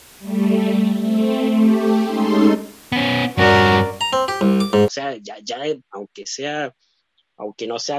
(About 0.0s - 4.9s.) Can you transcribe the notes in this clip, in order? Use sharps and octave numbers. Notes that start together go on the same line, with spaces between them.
G3 A3
A3 C4
A3 G4
G#3 C#4 D#4 A4 C6
B3 C#4
G2 C#4 F#4 A#4 D5
A#5
C4
G4
C2
D6
G#2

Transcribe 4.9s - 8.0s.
sea, ya, ya aunque sea, aunque no sea